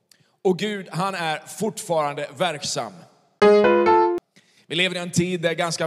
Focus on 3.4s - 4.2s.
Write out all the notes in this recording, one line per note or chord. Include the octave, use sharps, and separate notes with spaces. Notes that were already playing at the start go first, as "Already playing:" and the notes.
G#3 G#4
F4 B4
F4 A4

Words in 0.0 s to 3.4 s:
Och Gud, han är fortfarande verksam.